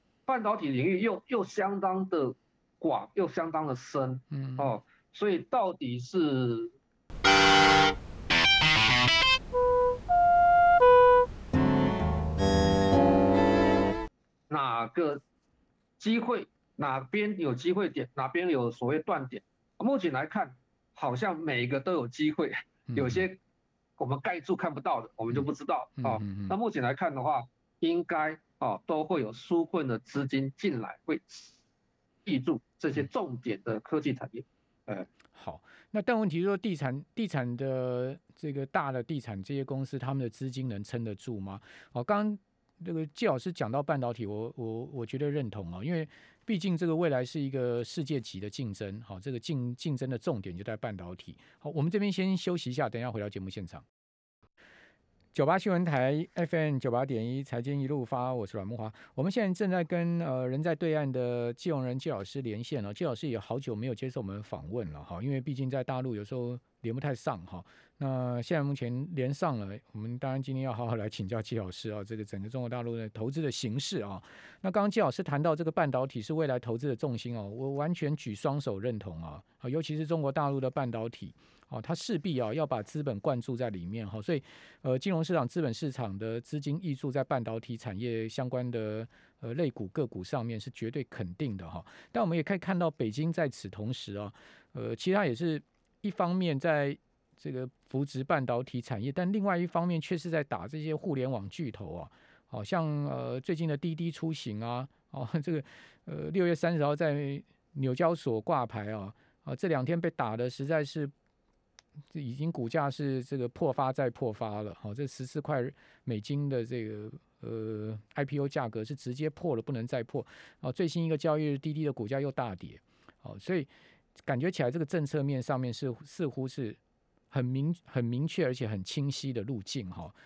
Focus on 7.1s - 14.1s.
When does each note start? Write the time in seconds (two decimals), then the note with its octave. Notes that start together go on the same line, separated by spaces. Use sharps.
7.25 G2 A#4 G5
8.31 E2
8.45 G5
8.62 D#3
8.77 A2
8.90 B2
9.08 E4
9.23 C5
9.54 B4
10.10 F5
10.81 B4
11.53 G#2 D3 F#3 A3 C4
12.00 D#2
12.38 E2 G2 G#6 A#6
12.92 F3 C#4 F4
13.31 E4 A4